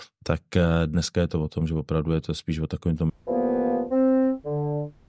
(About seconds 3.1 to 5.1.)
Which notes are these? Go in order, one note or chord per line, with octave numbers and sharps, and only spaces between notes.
C2 E3 F3 A#3 B3
C4
D3